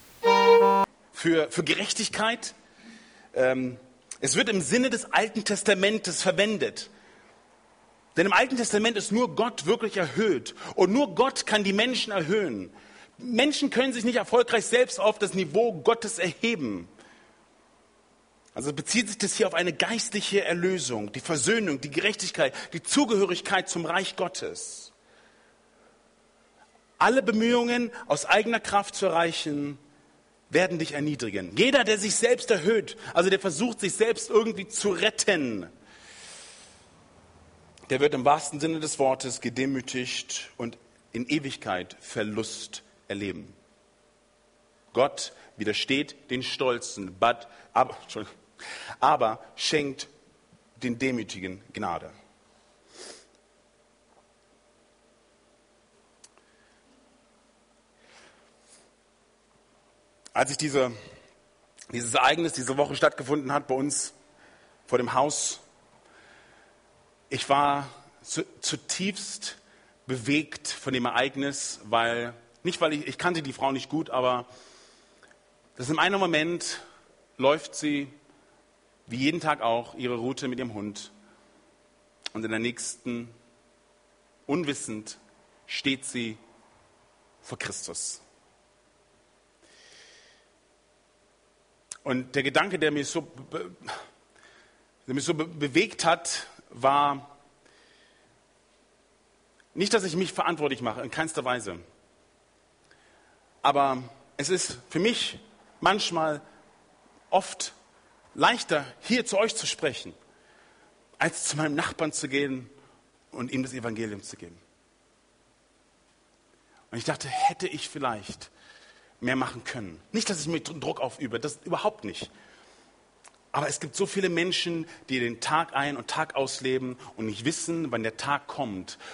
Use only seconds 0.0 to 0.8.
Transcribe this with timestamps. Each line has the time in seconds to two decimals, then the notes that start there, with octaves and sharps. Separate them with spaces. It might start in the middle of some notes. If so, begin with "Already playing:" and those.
0.25 G3 A#4
0.60 G3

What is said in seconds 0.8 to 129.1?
für, für Gerechtigkeit. Ähm, es wird im Sinne des Alten Testamentes verwendet. Denn im Alten Testament ist nur Gott wirklich erhöht. Und nur Gott kann die Menschen erhöhen. Menschen können sich nicht erfolgreich selbst auf das Niveau Gottes erheben. Also bezieht sich das hier auf eine geistliche Erlösung, die Versöhnung, die Gerechtigkeit, die Zugehörigkeit zum Reich Gottes. Alle Bemühungen aus eigener Kraft zu erreichen, werden dich erniedrigen. Jeder, der sich selbst erhöht, also der versucht, sich selbst irgendwie zu retten, der wird im wahrsten Sinne des Wortes gedemütigt und in Ewigkeit Verlust erleben. Gott widersteht den Stolzen, but, aber, aber schenkt den Demütigen Gnade. Als ich diese, dieses Ereignis diese Woche stattgefunden hat bei uns vor dem Haus ich war zutiefst bewegt von dem Ereignis, weil, nicht weil ich, ich kannte die Frau nicht gut, aber das in einem Moment läuft sie, wie jeden Tag auch, ihre Route mit ihrem Hund. Und in der nächsten, unwissend, steht sie vor Christus. Und der Gedanke, der mich so, der mich so bewegt hat, war nicht, dass ich mich verantwortlich mache, in keinster Weise. Aber es ist für mich manchmal oft leichter, hier zu euch zu sprechen, als zu meinem Nachbarn zu gehen und ihm das Evangelium zu geben. Und ich dachte, hätte ich vielleicht mehr machen können. Nicht, dass ich mir Druck aufübe, das überhaupt nicht. Aber es gibt so viele Menschen, die den Tag ein und Tag ausleben und nicht wissen, wann der Tag kommt.